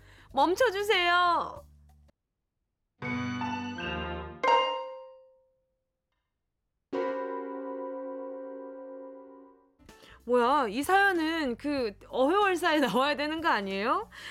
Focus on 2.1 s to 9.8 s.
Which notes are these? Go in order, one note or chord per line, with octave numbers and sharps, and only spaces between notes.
G2 B2 B3 F#6 C#7
A5
D#2 F3 G6 E7 F7
C5 A#5
C#4 F#4 G4 A#4 C5 B5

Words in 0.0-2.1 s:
멈춰주세요.